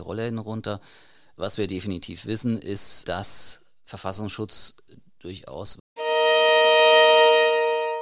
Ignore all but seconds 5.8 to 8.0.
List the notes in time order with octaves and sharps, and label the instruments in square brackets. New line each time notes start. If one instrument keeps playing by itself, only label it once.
[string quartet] A#4 D#5